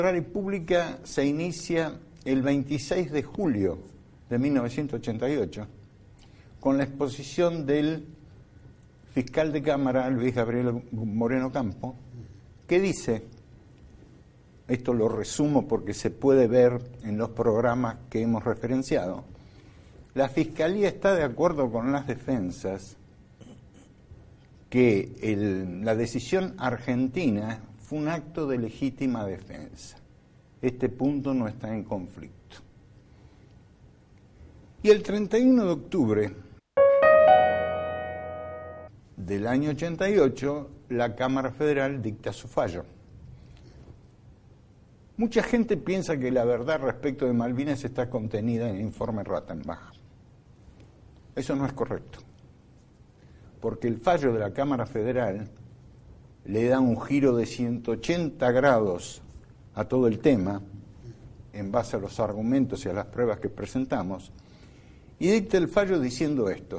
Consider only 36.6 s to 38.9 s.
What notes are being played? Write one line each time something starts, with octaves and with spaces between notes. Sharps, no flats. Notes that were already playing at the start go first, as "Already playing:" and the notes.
C#5
D#5
F#5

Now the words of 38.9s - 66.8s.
del año 88, la Cámara Federal dicta su fallo. Mucha gente piensa que la verdad respecto de Malvinas está contenida en el informe Rattenbach. Eso no es correcto, porque el fallo de la Cámara Federal le da un giro de 180 grados a todo el tema, en base a los argumentos y a las pruebas que presentamos, y dicta el fallo diciendo esto.